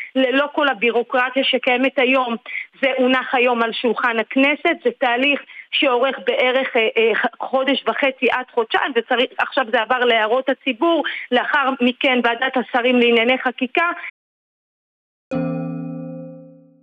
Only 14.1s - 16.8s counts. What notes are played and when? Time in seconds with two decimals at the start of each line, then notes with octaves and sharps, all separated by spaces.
15.31 E3 B3 C#4 C5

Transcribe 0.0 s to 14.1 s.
ללא כל הבירוקרטיה שקיימת היום, זה הונח היום על שולחן הכנסת, זה תהליך שאורך בערך אה, אה, חודש וחצי עד חודשיים, וצריך, עכשיו זה עבר להערות הציבור, לאחר מכן ועדת השרים לענייני חקיקה,